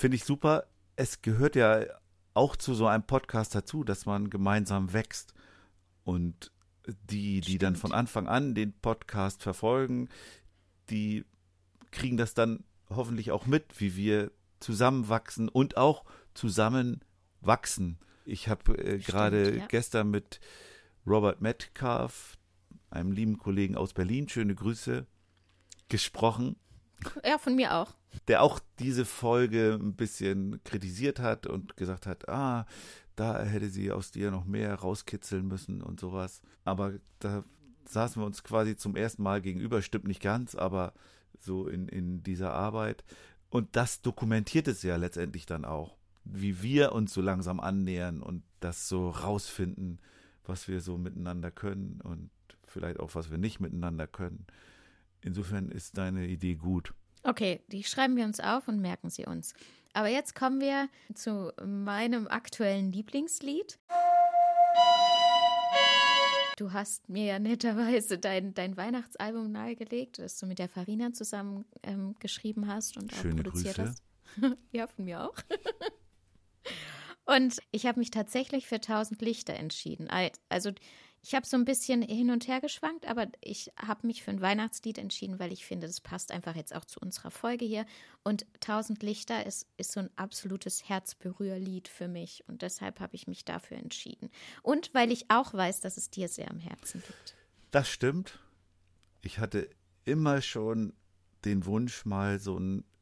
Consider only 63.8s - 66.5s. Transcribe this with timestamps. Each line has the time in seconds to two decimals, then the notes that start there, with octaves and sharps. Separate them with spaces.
63.91 F5
64.76 B5
65.73 C#5 B5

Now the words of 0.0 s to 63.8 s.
Finde ich super. Es gehört ja auch zu so einem Podcast dazu, dass man gemeinsam wächst. Und die, die dann von Anfang an den Podcast verfolgen, die kriegen das dann hoffentlich auch mit, wie wir zusammenwachsen und auch zusammen wachsen. Ich habe äh, gerade ja. gestern mit Robert Metcalf, einem lieben Kollegen aus Berlin, schöne Grüße, gesprochen, Ja, von mir auch. der auch diese Folge ein bisschen kritisiert hat und gesagt hat, ah, da hätte sie aus dir noch mehr rauskitzeln müssen und sowas. Aber da saßen wir uns quasi zum ersten Mal gegenüber, stimmt nicht ganz, aber so in, in dieser Arbeit. Und das dokumentiert es ja letztendlich dann auch, wie wir uns so langsam annähern und das so rausfinden, was wir so miteinander können und vielleicht auch, was wir nicht miteinander können. Insofern ist deine Idee gut. Okay, die schreiben wir uns auf und merken sie uns. Aber jetzt kommen wir zu meinem aktuellen Lieblingslied.